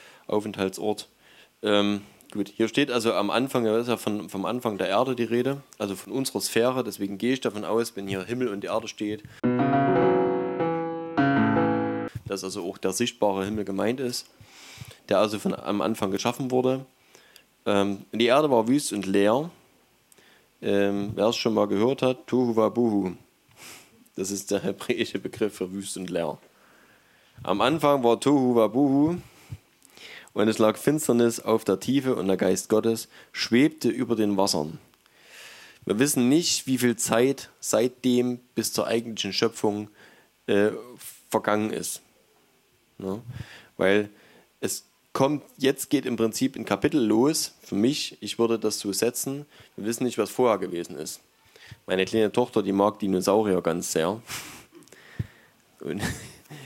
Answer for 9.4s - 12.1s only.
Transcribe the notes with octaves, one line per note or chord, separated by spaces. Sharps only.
B2
C#3
C#3
F#3
E3
F#3
E3
C#3
A2
E3